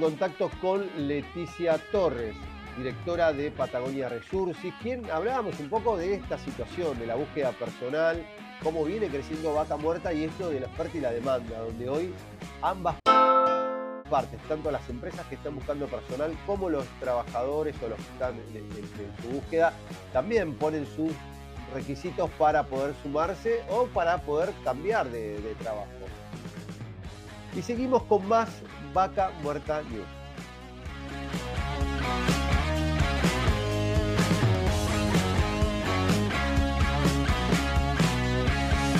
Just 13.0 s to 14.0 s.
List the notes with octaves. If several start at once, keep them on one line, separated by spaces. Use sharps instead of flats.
A3 C4 F4 A4
F4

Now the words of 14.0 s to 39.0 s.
partes, tanto las empresas que están buscando personal como los trabajadores o los que están en, su búsqueda, también ponen sus requisitos para poder sumarse o para poder cambiar de, trabajo. Y seguimos con más Vaca Muerta News.